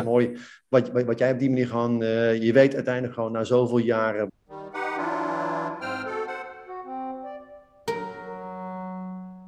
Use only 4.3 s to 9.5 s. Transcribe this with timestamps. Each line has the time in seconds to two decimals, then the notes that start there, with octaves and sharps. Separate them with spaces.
4.49 D#3 G3
4.74 D#4 G4 B4 F#5
4.97 E3 F#3 D4 E4 F4
5.81 G#2 C4 C5 G5 F6
6.06 B2 A4
6.27 C5 F#5
6.68 F#4
6.85 C4
7.25 D5
7.88 F#3 A#4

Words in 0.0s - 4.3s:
mooi wat, wat, jij op die manier gewoon, uh, je weet uiteindelijk gewoon na zoveel jaren